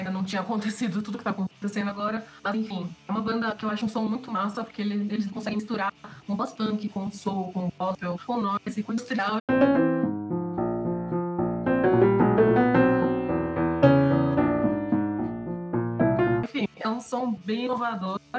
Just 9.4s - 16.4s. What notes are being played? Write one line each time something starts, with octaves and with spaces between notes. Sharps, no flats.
A#1 C4
C#4
E3 C4
G#2
F3
A#1
F3
F3
A#1
A#1 C4
F#3
A#2
G3
B1 G#3
A3
A#2
B3
B1 C4
B1
E2
E2
C#3 C#4
E2
A#1 D4
G#2
G#2
A#1
F3
A#2
C2 E4
F4
A#2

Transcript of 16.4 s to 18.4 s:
enfim. É um som bem inovador.